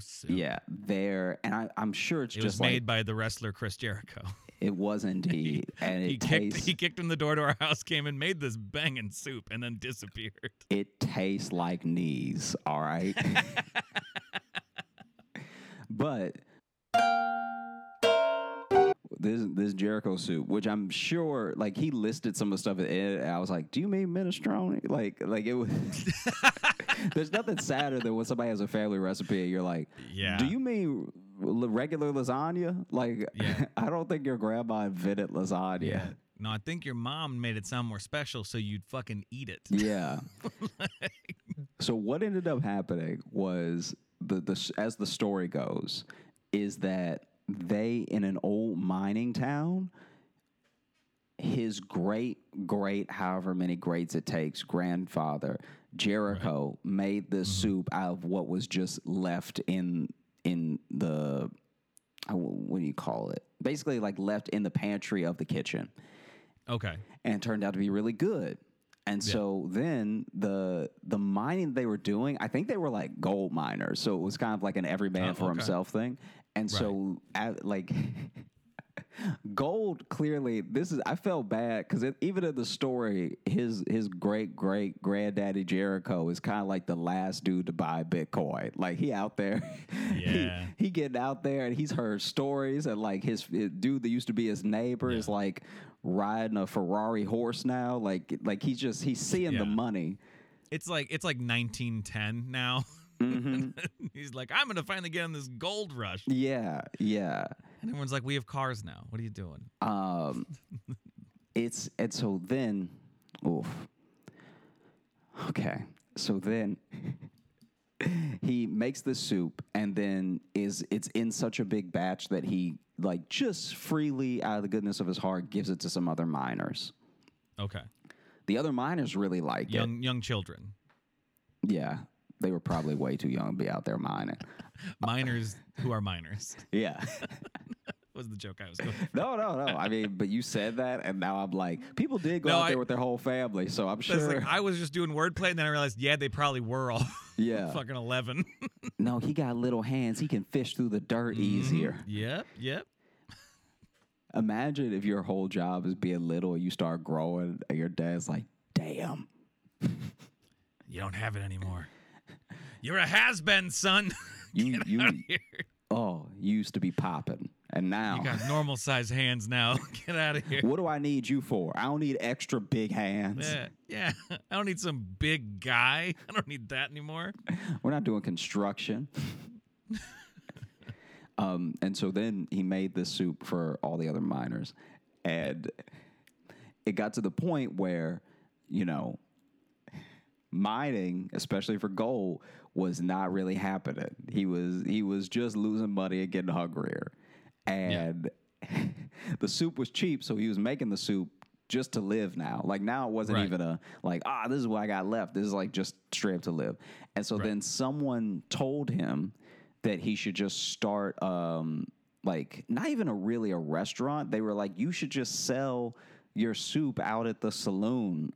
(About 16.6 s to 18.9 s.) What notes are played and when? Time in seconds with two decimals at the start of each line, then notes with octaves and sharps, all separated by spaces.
16.94 A#3 F5 G5
18.03 C#4 A#4 C5 D5 E5
18.71 D3 D#3 G4 F#5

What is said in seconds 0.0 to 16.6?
soup. yeah they're and I, I'm sure it's It just made like by the wrestler Chris Jericho. it was indeed, and He kicked he kicked in the door to our house, came and made this banging soup, and then disappeared. it tastes like knees, all right? but